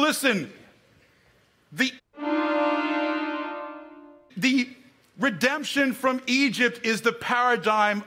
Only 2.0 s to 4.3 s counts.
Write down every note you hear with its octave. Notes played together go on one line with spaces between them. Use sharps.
D4 D#4 F4